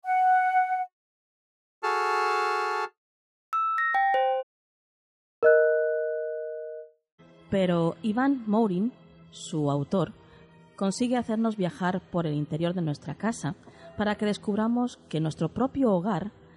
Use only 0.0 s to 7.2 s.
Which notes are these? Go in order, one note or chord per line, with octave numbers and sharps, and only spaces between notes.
F#5
F#4 G#4 A4 A5 F6
E6
A#6
G5
C5
A#4 D#5 F#6